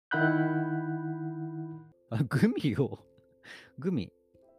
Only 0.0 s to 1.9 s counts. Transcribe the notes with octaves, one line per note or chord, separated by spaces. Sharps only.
D#3 E4 F#5 B5 F#6 G6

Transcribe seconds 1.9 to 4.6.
あグミをグミ、